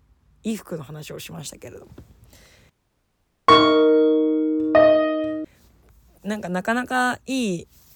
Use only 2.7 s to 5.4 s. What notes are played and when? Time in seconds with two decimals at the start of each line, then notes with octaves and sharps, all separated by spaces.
3.48 D#4 A#4 C#6
4.75 D#5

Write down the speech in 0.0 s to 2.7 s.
衣服の話をしましたけれども。